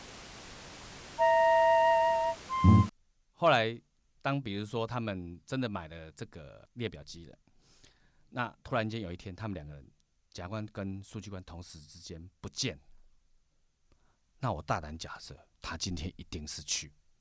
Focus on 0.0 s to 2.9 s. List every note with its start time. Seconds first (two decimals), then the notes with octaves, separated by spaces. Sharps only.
1.19 E5 A#5
2.50 C6
2.64 F#2 A2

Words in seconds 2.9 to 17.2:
后来当比如说他们真的买了这个列表机了，那突然间有一天，他们两个人，检察官跟书记官同时之间不见，那我大胆假设，他今天一定是去。